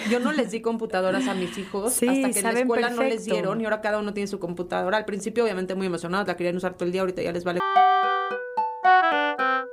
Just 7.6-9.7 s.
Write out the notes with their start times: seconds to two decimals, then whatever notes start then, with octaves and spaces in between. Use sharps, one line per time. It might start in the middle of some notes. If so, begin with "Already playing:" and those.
Already playing: G4 A5
7.76 F#5
8.03 B4
8.31 B4
8.57 A5
8.84 F#4 F#5
9.02 E4
9.11 D4 B4
9.39 C4 B4